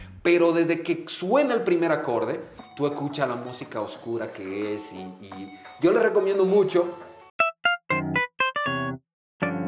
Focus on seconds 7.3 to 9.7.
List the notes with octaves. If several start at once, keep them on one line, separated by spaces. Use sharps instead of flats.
E5
F5
F#2 D#3 C5
B4
C5
D5
E2 C3 C#5
G2 D3 F3 C#4 D5